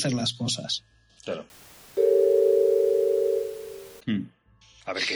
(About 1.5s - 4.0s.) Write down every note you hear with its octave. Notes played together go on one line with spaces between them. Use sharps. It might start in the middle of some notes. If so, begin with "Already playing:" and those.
G4 A4 A#4 C#5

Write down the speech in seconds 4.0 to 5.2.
Mm. A ver que